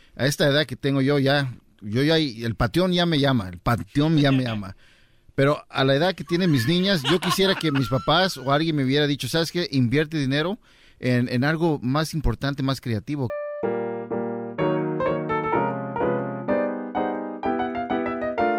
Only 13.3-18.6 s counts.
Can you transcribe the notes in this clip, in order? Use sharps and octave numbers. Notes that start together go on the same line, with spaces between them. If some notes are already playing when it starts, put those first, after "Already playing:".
Already playing: D5
A#2 G3 A#3
A#2 G3 A#3
D#3 F#3 A#3 D#4 C#5
C5
D#3 F#3 A#3 D#4 C#5
A4
A4
C3 F3 G#3 C#4 F4 A#4
A#4
C3 F3 G#3 C#4 F4 B4
G3 B3 D#4 G#4 C5 D5
G3 B3 D#4 G#4 C5 F#5
B3 E4 G4 G5
F#5
F5
B3 E4 G4 F#5
E5
D#5
A3 D4 F4 A#4 F5